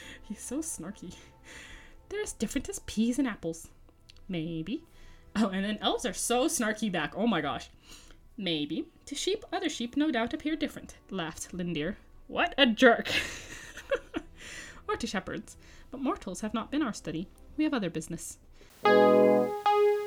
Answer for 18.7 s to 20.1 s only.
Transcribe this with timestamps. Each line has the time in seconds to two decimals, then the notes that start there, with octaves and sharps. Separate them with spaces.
18.85 B2 G#3 D4 F#4 G#4 B4
19.66 G#4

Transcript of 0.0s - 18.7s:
He's so snarky. They're as different as peas and apples. Maybe. Oh, and then elves are so snarky back. Oh my gosh. Maybe. To sheep, other sheep no doubt appear different, laughed Lindir. What a jerk. or to shepherds, but mortals have not been our study. We have other business.